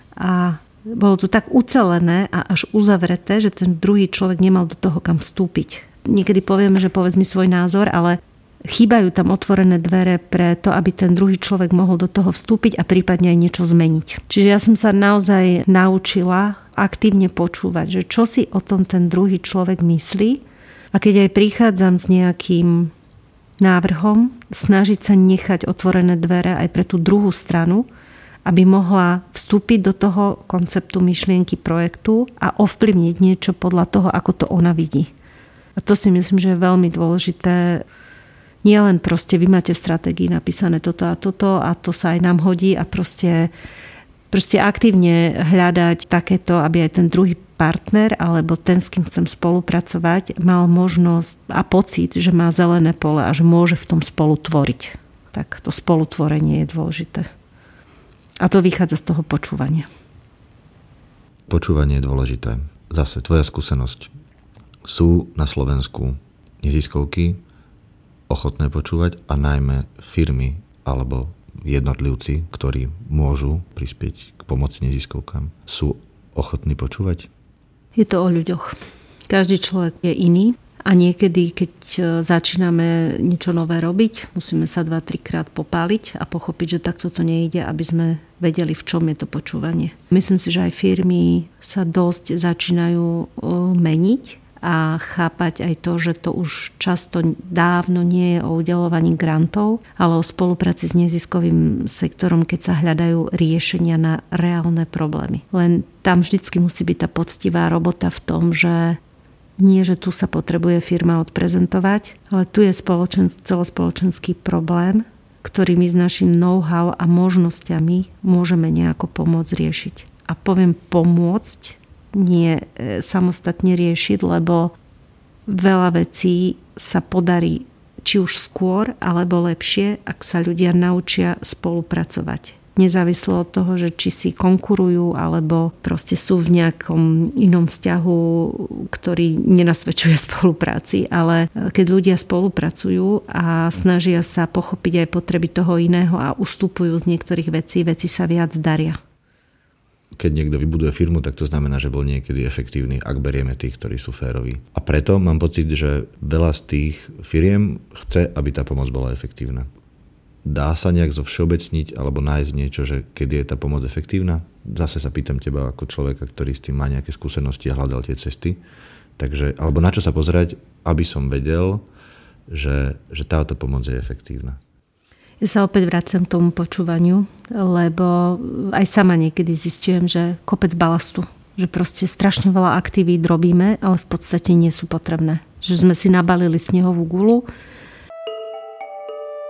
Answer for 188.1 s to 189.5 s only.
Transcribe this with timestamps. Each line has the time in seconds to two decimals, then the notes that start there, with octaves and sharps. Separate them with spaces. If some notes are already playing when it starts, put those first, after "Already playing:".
Already playing: E5
188.27 A4
188.40 E5
188.54 G5
188.81 D5 G5
189.09 A4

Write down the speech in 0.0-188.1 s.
a bolo to tak ucelené a až uzavreté, že ten druhý človek nemal do toho kam vstúpiť. Niekedy povieme, že povedz mi svoj názor, ale chýbajú tam otvorené dvere pre to, aby ten druhý človek mohol do toho vstúpiť a prípadne aj niečo zmeniť. Čiže ja som sa naozaj naučila aktívne počúvať, že čo si o tom ten druhý človek myslí a keď aj prichádzam s nejakým návrhom, snažiť sa nechať otvorené dvere aj pre tú druhú stranu, aby mohla vstúpiť do toho konceptu myšlienky projektu a ovplyvniť niečo podľa toho, ako to ona vidí. A to si myslím, že je veľmi dôležité. Nie len proste vy máte v stratégii napísané toto a toto a to sa aj nám hodí a proste, proste aktívne hľadať takéto, aby aj ten druhý partner alebo ten, s kým chcem spolupracovať, mal možnosť a pocit, že má zelené pole a že môže v tom spolu tvoriť. Tak to spolutvorenie je dôležité. A to vychádza z toho počúvania. Počúvanie je dôležité. Zase tvoja skúsenosť. Sú na Slovensku neziskovky ochotné počúvať a najmä firmy alebo jednotlivci, ktorí môžu prispieť k pomoci neziskovkám, sú ochotní počúvať? Je to o ľuďoch. Každý človek je iný a niekedy, keď e, začíname niečo nové robiť, musíme sa dva, trikrát popáliť a pochopiť, že takto to nejde, aby sme vedeli, v čom je to počúvanie. Myslím si, že aj firmy sa dosť začínajú e, meniť a chápať aj to, že to už často dávno nie je o udelovaní grantov, ale o spolupráci s neziskovým sektorom, keď sa hľadajú riešenia na reálne problémy. Len tam vždycky musí byť tá poctivá robota v tom, že nie, že tu sa potrebuje firma odprezentovať, ale tu je spoločen, celospoločenský problém, ktorý my s našim know-how a možnosťami môžeme nejako pomôcť riešiť. A poviem pomôcť, nie e, samostatne riešiť, lebo veľa vecí sa podarí či už skôr, alebo lepšie, ak sa ľudia naučia spolupracovať. Nezávislo od toho, že či si konkurujú, alebo proste sú v nejakom inom vzťahu, ktorý nenasvedčuje spolupráci. Ale e, keď ľudia spolupracujú a snažia sa pochopiť aj potreby toho iného a ustupujú z niektorých vecí, veci sa viac daria keď niekto vybuduje firmu, tak to znamená, že bol niekedy efektívny, ak berieme tých, ktorí sú féroví. A preto mám pocit, že veľa z tých firiem chce, aby tá pomoc bola efektívna. Dá sa nejak zovšeobecniť alebo nájsť niečo, že kedy je tá pomoc efektívna? Zase sa pýtam teba ako človeka, ktorý s tým má nejaké skúsenosti a hľadal tie cesty. Takže, alebo na čo sa pozerať, aby som vedel, že, že táto pomoc je efektívna. Ja sa opäť vracem k tomu počúvaniu, lebo aj sama niekedy zistujem, že kopec balastu, že proste strašne veľa aktivít robíme, ale v podstate nie sú potrebné. Že sme si nabalili snehovú gulu